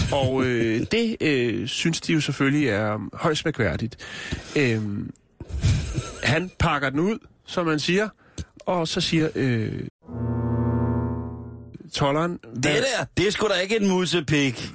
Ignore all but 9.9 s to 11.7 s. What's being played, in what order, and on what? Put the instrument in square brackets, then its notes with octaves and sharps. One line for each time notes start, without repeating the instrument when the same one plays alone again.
[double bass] E2 A#2